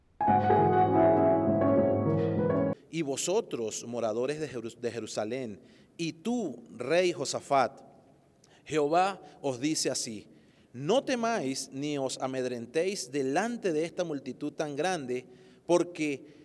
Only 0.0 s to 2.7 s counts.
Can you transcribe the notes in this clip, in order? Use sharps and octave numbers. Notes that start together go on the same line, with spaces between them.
G#5
G#2 F#4 F#5
F#5
G#4 G#5
E3
F#4 F#5
C#4
E4 E5
C#4 E4 E5
G#2
C#4 C#5
G#2
E3 A#4
G#2 B4
C#4 C#5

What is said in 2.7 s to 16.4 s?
y vosotros, moradores de Jerus- de Jerusalén, y tú, rey Josafat, Jehová os dice así, no temáis ni os amedrentéis delante de esta multitud tan grande, porque